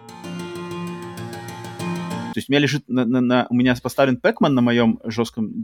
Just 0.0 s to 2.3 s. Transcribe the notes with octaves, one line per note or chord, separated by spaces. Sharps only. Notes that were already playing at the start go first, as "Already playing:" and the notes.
Already playing: A#2
F3
F3 D4 F4
F3
F3
F3
A#2
A#2
A#2
A#2
F3
A#2
F3 C4 D#4
F3
A#2 A#3 D4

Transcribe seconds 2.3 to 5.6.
То есть у меня лежит, на, на, на, у меня поставлен Pac-Man на моем жестком